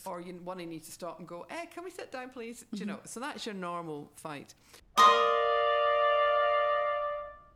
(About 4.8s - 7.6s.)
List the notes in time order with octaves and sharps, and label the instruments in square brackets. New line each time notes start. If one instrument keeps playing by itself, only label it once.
[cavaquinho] A#4 C6 D#6 [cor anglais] D5 [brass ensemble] D#5 F5